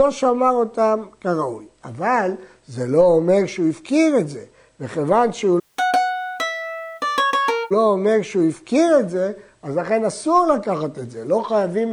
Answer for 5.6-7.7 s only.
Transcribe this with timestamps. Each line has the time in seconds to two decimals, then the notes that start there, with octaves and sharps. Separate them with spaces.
5.78 F#5
5.94 F#5
6.40 E5
7.02 D5
7.18 C#5
7.33 C#5
7.48 A#4